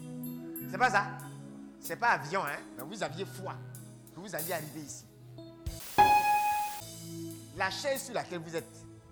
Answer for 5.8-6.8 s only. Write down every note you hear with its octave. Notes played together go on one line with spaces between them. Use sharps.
G#5